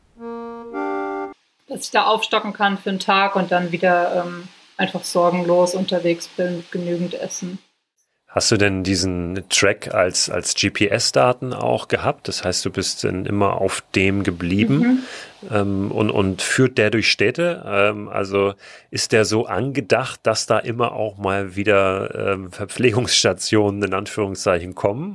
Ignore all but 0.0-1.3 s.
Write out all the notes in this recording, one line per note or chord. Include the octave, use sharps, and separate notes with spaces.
A#3
D4 G4 F5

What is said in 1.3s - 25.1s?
dass ich da aufstocken kann für einen Tag und dann wieder ähm, einfach sorgenlos unterwegs bin mit genügend Essen. Hast du denn diesen Track als, als GPS-Daten auch gehabt? Das heißt, du bist dann immer auf dem geblieben mhm. ähm, und, und führt der durch Städte? Ähm, also ist der so angedacht, dass da immer auch mal wieder ähm, Verpflegungsstationen in Anführungszeichen kommen?